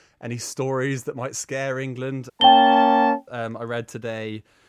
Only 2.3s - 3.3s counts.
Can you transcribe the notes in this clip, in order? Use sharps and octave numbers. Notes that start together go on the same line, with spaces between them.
A#3 C#4 G5 A5 G7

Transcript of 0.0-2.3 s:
any stories that might scare England?